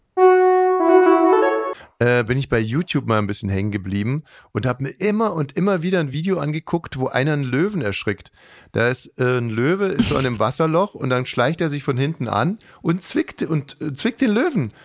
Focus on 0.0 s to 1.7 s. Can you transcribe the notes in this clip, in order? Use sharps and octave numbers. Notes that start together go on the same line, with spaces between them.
F#4
E4
F#4
F#4
E4
F#4
A4
C#5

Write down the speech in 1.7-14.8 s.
äh, bin ich bei YouTube mal ein bisschen hängen geblieben und habe mir immer und immer wieder ein Video angeguckt, wo einer einen Löwen erschrickt. Da ist äh, ein Löwe, ist so an einem Wasserloch und dann schleicht er sich von hinten an und zwickt und äh, zwickt den Löwen.